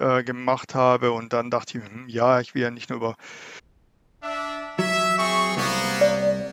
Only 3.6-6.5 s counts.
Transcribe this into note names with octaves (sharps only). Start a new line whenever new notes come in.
D4 E5
F#3 E5
C4 G#4 C#6
C2 A#3 B3
D5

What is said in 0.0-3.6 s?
äh, gemacht habe. Und dann dachte ich, hm, ja, ich will ja nicht nur über,